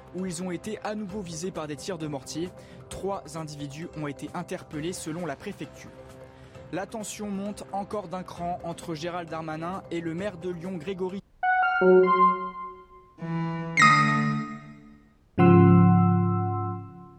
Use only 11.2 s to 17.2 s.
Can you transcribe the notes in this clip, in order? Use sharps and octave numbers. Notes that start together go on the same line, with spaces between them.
F#5
F6
F#3
C6
E3
D3 A3 D#6 A#6 C7
G#2 C#3 F3 F#5 C6 E6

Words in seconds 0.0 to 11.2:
où ils ont été à nouveau visés par des tirs de mortier. Trois individus ont été interpellés selon la préfecture. La tension monte encore d'un cran entre Gérald Darmanin et le maire de Lyon, Grégory